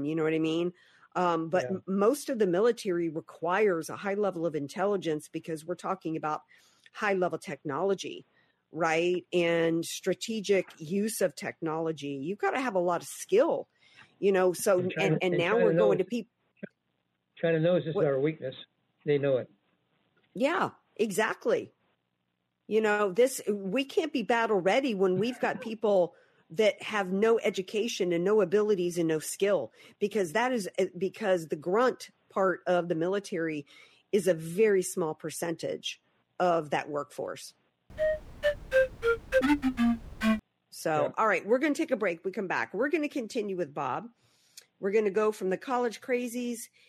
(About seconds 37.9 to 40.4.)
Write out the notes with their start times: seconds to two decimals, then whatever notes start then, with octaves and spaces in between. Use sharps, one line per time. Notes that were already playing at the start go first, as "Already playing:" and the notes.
37.98 D#5
38.43 D5
38.73 C5
39.03 A#4
39.33 C5
39.42 C4
39.47 D4
39.63 C4
39.77 A#3
40.22 A3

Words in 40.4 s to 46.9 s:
So, yeah. all right, we're going to take a break. We come back. We're going to continue with Bob. We're going to go from the college crazies